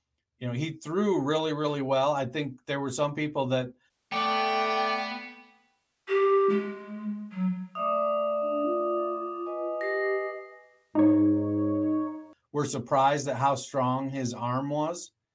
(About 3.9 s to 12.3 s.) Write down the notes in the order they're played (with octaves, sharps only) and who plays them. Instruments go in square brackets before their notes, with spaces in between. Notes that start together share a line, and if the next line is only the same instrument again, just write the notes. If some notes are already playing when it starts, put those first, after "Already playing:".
[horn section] A3 D5 [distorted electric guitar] B3 [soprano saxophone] G5
[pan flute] G4
G#3
F#3
[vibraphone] A3 D5 E5 [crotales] D6 D#6
[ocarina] D4
F4
[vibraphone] B4 D#5 G#5
[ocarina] G4 [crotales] A#6 C7
[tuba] G#2 [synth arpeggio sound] D#4 C#5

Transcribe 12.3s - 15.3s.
were surprised at how strong his arm was.